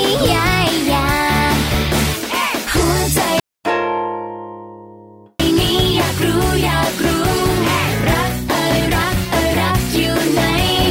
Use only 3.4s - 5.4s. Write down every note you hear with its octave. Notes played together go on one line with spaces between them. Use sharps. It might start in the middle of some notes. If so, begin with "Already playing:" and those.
G#2 F4 A#4 C#5 A5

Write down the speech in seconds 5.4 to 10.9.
นี้อยากรู้อยากรู้รักเอ่ยรักเอ่ยรักอยู่ไหน